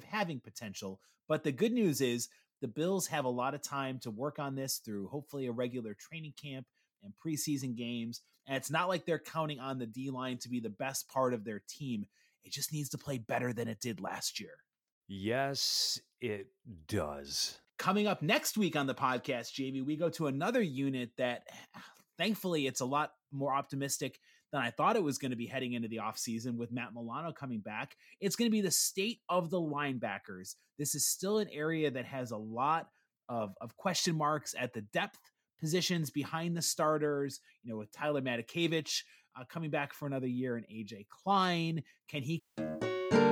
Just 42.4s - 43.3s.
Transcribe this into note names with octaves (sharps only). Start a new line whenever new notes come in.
D#2
F#4 C#5
D3 G3 A#3 A4 A#4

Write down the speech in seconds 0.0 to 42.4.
of having potential. But the good news is the Bills have a lot of time to work on this through hopefully a regular training camp and preseason games. And it's not like they're counting on the D line to be the best part of their team. It just needs to play better than it did last year. Yes, it does. Coming up next week on the podcast, Jamie, we go to another unit that thankfully it's a lot more optimistic than I thought it was going to be heading into the offseason with Matt Milano coming back. It's going to be the state of the linebackers. This is still an area that has a lot of, of question marks at the depth positions behind the starters, you know, with Tyler Matakevich uh, coming back for another year and AJ Klein. Can he